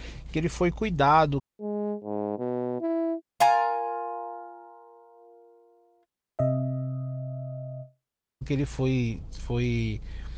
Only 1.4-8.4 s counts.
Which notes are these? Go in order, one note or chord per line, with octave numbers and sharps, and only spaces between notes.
G#3
G#2
B2
E4
F4 A#4 G#5 A#5
C3 D#5 E5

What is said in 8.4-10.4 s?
que ele foi, foi